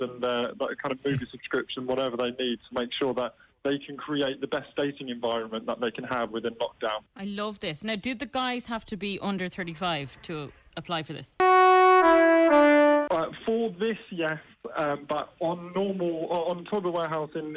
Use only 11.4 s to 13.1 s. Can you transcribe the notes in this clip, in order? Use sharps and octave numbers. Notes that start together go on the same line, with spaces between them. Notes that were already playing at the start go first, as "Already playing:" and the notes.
Already playing: F#4
E4
D4